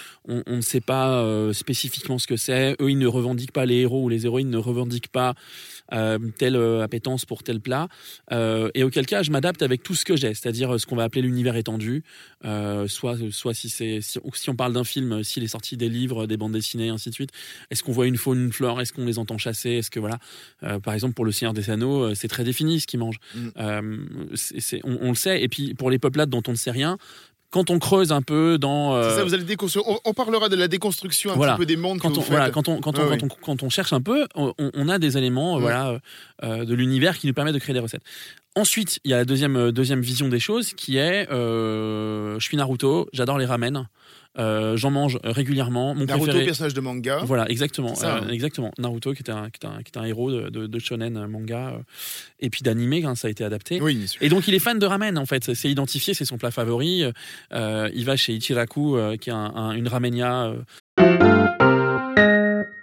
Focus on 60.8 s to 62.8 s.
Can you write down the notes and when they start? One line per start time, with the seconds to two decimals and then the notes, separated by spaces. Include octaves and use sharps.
60.98 F3 E4 F#4
61.20 G2 A3 F4
61.60 C3 C4 A#4 F6
62.17 G#3 A#6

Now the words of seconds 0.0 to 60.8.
On, on ne sait pas euh, spécifiquement ce que c'est. Eux, ils ne revendiquent pas les héros ou les héroïnes ne revendiquent pas euh, telle euh, appétence pour tel plat. Euh, et auquel cas, je m'adapte avec tout ce que j'ai, c'est-à-dire ce qu'on va appeler l'univers étendu. Euh, soit, soit si c'est si, si on parle d'un film, s'il est sorti des livres, des bandes dessinées, ainsi de suite. Est-ce qu'on voit une faune, une flore? Est-ce qu'on les entend chasser? Est-ce que voilà, euh, par exemple pour le Seigneur des Anneaux, euh, c'est très défini ce qu'ils mangent. Mm. Euh, c'est- c'est- on, on le sait. Et puis pour les peuplades dont on ne sait rien, quand on creuse un peu dans euh, ça, vous allez déconstruire. On, on parlera de la déconstruction un Voilà. petit peu des mondes quand que on, vous voilà, quand on, quand, on, Ouais, quand, on, quand on cherche un peu, on, on a des éléments euh, Mm. voilà, euh, euh, de l'univers qui nous permettent de créer des recettes. Ensuite, il y a la deuxième, euh, deuxième vision des choses qui est euh, je suis Naruto, j'adore les ramen, euh, j'en mange régulièrement. Mon Naruto, préféré. personnage de manga. Voilà, exactement. Ça, Euh, hein. exactement. Naruto, qui était un, qui était un, qui était un héros de, de, de shonen euh, manga, euh, et puis d'anime, hein, ça a été adapté. Oui, bien sûr. Et donc il est fan de ramen en fait, c'est identifié, c'est son plat favori. Euh, il va chez Ichiraku, euh, qui est un- un- une ramenia euh,